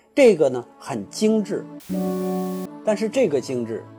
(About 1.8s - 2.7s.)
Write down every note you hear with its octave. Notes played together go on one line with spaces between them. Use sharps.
F#3 C#4 D4 F#4 D5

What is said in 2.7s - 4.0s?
但是这个精致